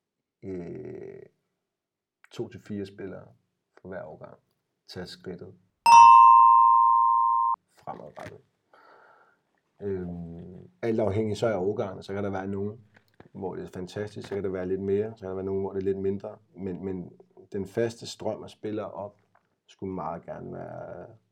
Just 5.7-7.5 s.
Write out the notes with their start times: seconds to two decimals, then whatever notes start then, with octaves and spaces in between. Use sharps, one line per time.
5.86 A#5
5.92 C6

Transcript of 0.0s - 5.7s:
øh, to til fire spillere for hver årgang tage skridtet